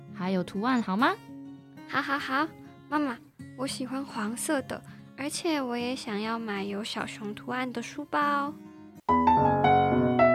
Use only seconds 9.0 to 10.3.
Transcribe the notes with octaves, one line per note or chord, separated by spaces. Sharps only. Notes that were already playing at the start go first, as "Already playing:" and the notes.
E2 B5
A5
F#1
G#5
F#1 F#5
B2
E5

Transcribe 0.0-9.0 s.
还有图案，好吗？好，好，好。妈妈，我喜欢黄色的，而且我也想要买有小熊图案的书包。